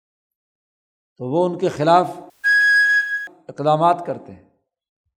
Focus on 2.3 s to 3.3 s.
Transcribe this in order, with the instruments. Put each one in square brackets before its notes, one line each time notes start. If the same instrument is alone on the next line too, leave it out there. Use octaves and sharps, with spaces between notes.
[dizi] G#6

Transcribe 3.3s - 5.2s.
اقدامات کرتے ہیں۔